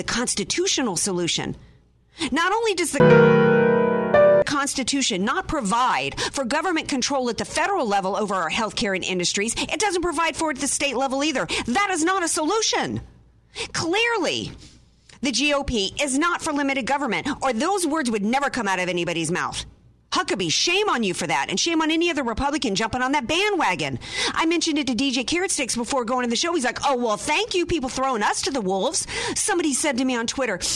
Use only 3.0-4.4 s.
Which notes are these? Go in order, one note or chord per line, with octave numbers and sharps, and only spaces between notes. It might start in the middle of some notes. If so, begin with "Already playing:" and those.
Already playing: D#3 F#3 A3 B4
A#4
D5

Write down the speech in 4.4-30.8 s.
Constitution not provide for government control at the federal level over our healthcare and industries, it doesn't provide for it at the state level either. That is not a solution. Clearly, the GOP is not for limited government, or those words would never come out of anybody's mouth. Huckabee, shame on you for that, and shame on any other Republican jumping on that bandwagon. I mentioned it to DJ Carrot Sticks before going to the show. He's like, "Oh well, thank you, people throwing us to the wolves." Somebody said to me on Twitter,